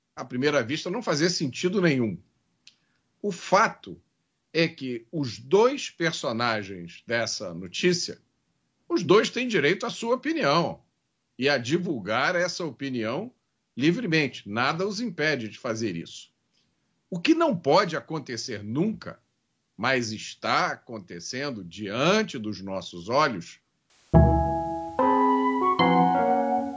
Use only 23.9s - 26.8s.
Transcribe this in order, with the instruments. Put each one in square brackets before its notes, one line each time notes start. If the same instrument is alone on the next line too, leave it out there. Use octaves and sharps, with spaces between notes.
[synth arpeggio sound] D2 B2 E3 [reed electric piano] E4 E5 G#5
[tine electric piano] C4 G#4 [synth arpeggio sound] C5 [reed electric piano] A5 [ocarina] B5
[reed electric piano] F#4 [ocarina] C#6
[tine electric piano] E3 F3 C4 [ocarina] F#5 [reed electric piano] G#5 A#5 [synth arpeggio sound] C6
[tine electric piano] A#3 C#4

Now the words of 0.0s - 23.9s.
à primeira vista, não fazer sentido nenhum. O fato é que os dois personagens dessa notícia, os dois têm direito à sua opinião e a divulgar essa opinião livremente. Nada os impede de fazer isso. O que não pode acontecer nunca, mas está acontecendo diante dos nossos olhos,